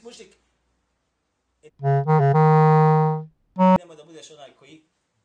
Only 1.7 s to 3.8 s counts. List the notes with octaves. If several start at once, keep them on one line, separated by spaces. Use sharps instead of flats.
C#3
D#3
C#3
D#3
F#3